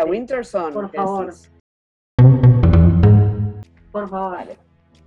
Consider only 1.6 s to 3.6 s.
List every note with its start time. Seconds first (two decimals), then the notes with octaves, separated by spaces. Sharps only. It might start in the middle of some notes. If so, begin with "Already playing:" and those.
2.19 B2
2.24 C3
2.43 B2
2.63 E2
2.73 E2
2.82 F2
3.03 G#2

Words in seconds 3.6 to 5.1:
Por favor. Vale.